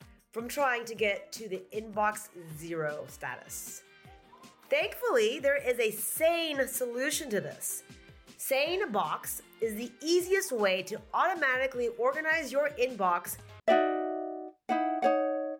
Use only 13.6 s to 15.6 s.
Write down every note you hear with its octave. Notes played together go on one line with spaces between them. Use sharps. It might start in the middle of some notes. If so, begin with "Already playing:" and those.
D#4 F#4 D5 E5
D#4 E4 F#5
D#4 C#5 F#5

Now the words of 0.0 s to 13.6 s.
From trying to get to the inbox zero status. Thankfully, there is a sane solution to this. SaneBox is the easiest way to automatically organize your inbox